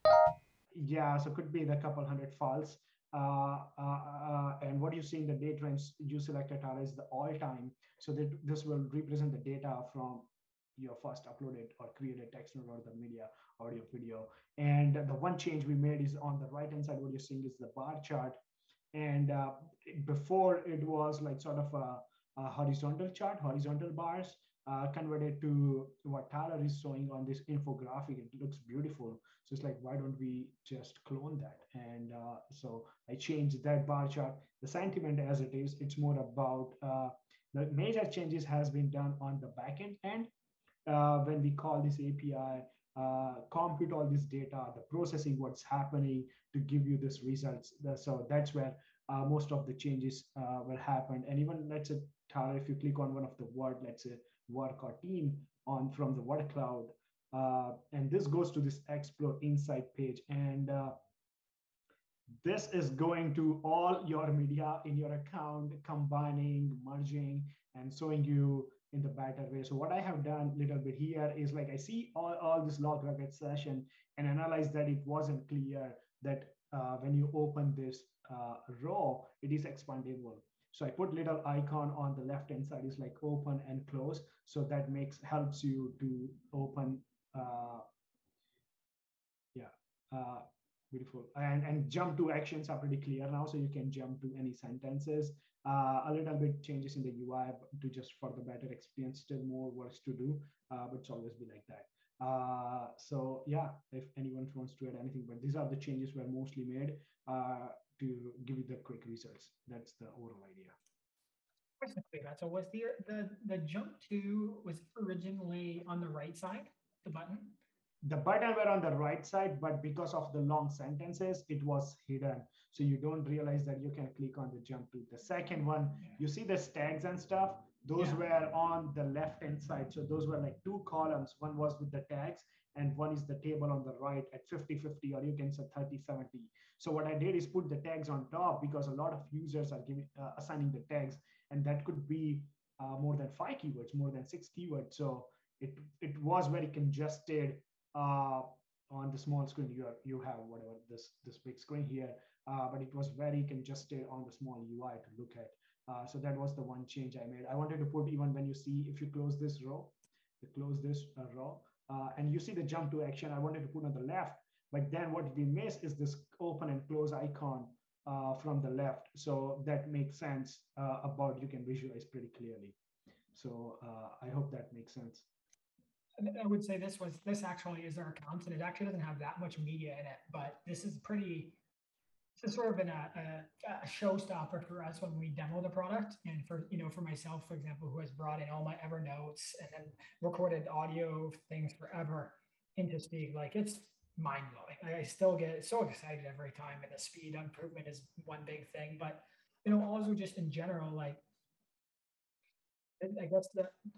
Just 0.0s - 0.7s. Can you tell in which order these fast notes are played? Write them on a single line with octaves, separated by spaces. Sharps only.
D#5 G5 F5 A#5